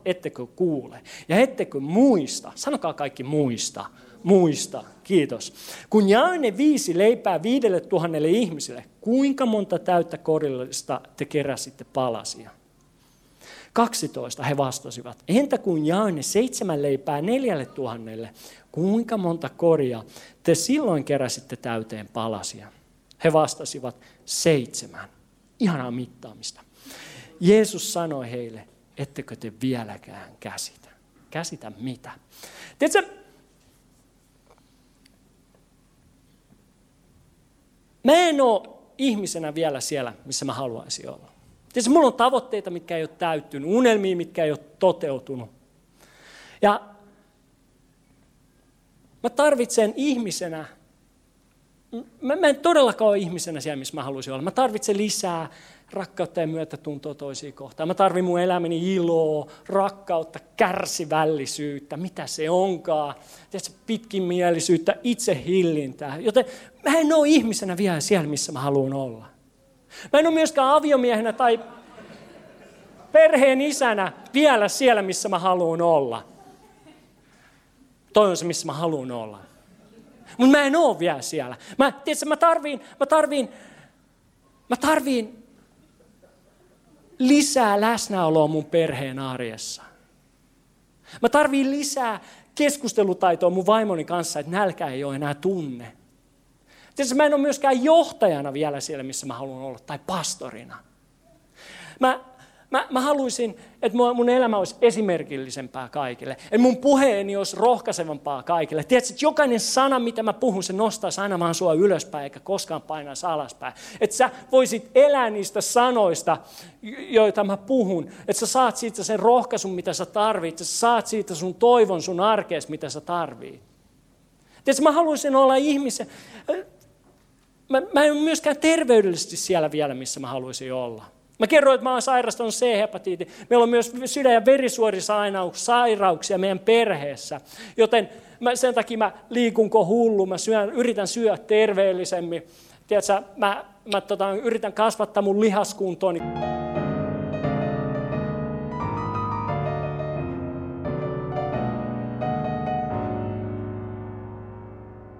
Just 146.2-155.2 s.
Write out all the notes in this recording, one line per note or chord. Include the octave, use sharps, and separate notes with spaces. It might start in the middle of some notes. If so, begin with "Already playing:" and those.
Already playing: D#2 D3 F3 F5 G#5
G#5
D#5 F#5
G#1 F#2 D3 G#3 D4 D#5
D#5
F1 F2 D3 G#3 D5 F5
D5
D#5
D5
D#2 D3 G#3 B3 D#5
B5
A#1 G#2 D#3 A#3 A#5 D6
B5 D#6
B5 D#6
A#5 D6
D2 D3 F#3 D5 F5
D#5
D#5
D#5
F#1 F2 F3 D#5
F1 F2 D3 F#3 B3 D5
D5
F#5
D5 F5
B1 A#2 G#3 B3 D4 D#5 F#5
D#2 D3 G#3 D#5 F#5
D#5 F#5
D#5 F#5
A#1 G#2 F#3 D4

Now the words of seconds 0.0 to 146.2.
ettekö kuule? Ja ettekö muista? Sanokaa kaikki muista. Muista. Kiitos. Kun jaoin ne viisi leipää viidelle tuhannelle ihmiselle, kuinka monta täyttä korillista te keräsitte palasia? 12 he vastasivat. Entä kun jaoin ne seitsemän leipää neljälle tuhannelle, kuinka monta koria te silloin keräsitte täyteen palasia? He vastasivat seitsemän. Ihanaa mittaamista. Jeesus sanoi heille, ettekö te vieläkään käsitä. Käsitä mitä? Tiedätkö, mä en ole ihmisenä vielä siellä, missä mä haluaisin olla. Tietysti mulla on tavoitteita, mitkä ei ole täyttynyt, unelmia, mitkä ei ole toteutunut. Ja mä tarvitsen ihmisenä, mä, mä en todellakaan ole ihmisenä siellä, missä mä haluaisin olla. Mä tarvitsen lisää rakkautta ja myötätuntoa toisiin kohtaan. Mä tarvitsen mun elämäni iloa, rakkautta, kärsivällisyyttä, mitä se onkaan. Tiedätkö, pitkimielisyyttä, itsehillintää. Joten mä en ole ihmisenä vielä siellä, missä mä haluan olla. Mä en ole myöskään aviomiehenä tai perheen isänä vielä siellä, missä mä haluan olla. Toi on se, missä mä haluan olla. Mutta mä en ole vielä siellä. Mä, tiedätkö, mä tarviin, mä tarviin, mä tarviin lisää läsnäoloa mun perheen arjessa. Mä tarviin lisää keskustelutaitoa mun vaimoni kanssa, että nälkä ei ole enää tunne. Tietysti mä en ole myöskään johtajana vielä siellä, missä mä haluan olla, tai pastorina. Mä, mä, mä haluaisin, että mun elämä olisi esimerkillisempää kaikille. Että mun puheeni olisi rohkaisevampaa kaikille. Tiedätkö, että jokainen sana, mitä mä puhun, se nostaisi aina vaan sua ylöspäin, eikä koskaan painaisi alaspäin. Että sä voisit elää niistä sanoista, joita mä puhun. Että sä saat siitä sen rohkaisun, mitä sä tarvitset. Sä saat siitä sun toivon sun arkees, mitä sä tarvitset. Tiedätkö, mä haluaisin olla ihmisen, mä, mä en ole myöskään terveydellisesti siellä vielä, missä mä haluaisin olla. Mä kerroin, että mä oon sairastanut C-hepatiitin. Meillä on myös sydän- ja verisuorisairauksia meidän perheessä. Joten mä, sen takia mä liikunko hullu, mä syön, yritän syödä terveellisemmin. Tiedätkö, mä, mä tota, yritän kasvattaa mun lihaskuntooni,